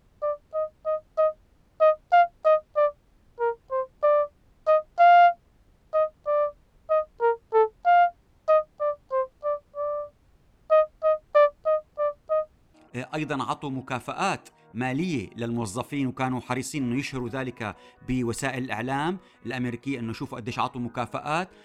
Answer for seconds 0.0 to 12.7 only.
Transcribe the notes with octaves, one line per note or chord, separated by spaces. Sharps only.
D5
D#5
D#5
D#5
D#5
F5
D#5
D5
A#4
C5
D5
D#5
F5
D#5
D5
D#5
A#4
A4
F5
D#5
D5
C5
D5
D5
D#5
D#5
D5
D#5
D5
D#5